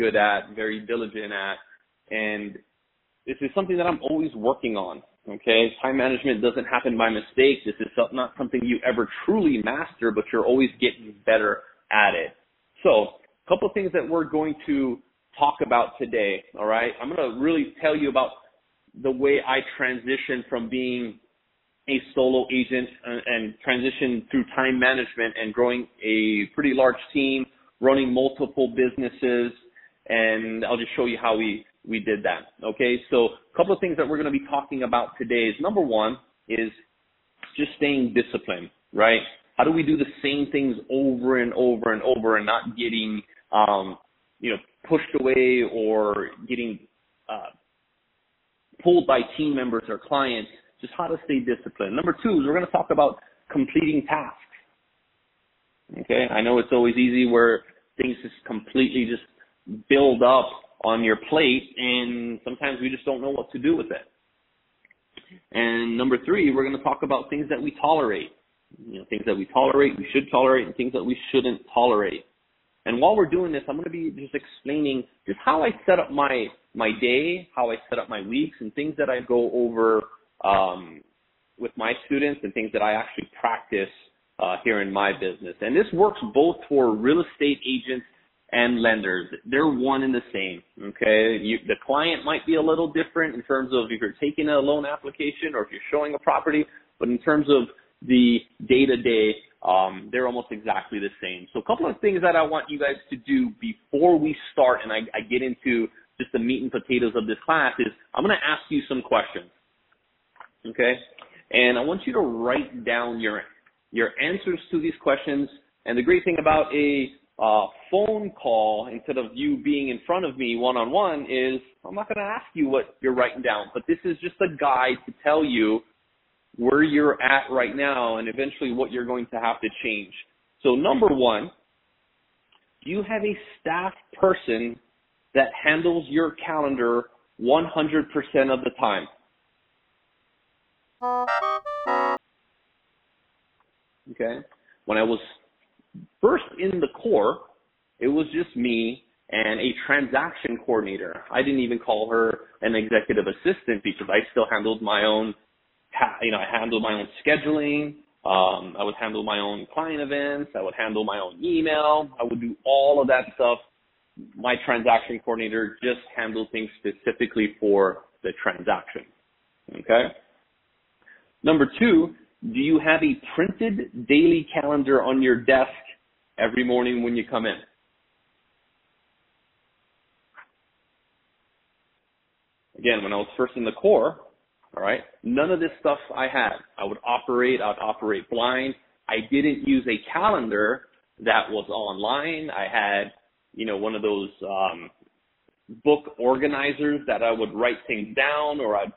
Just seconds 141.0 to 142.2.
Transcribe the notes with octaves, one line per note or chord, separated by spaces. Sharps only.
B3
D5 E5 F5 G5 A#5 E6
G4 D#5 C#6
D5
B3 C#4 F#4 E5 A#5